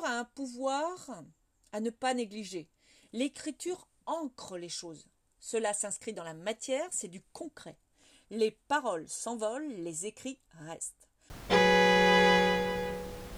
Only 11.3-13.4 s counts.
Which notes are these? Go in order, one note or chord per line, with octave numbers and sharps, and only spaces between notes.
F#3 G#4 B4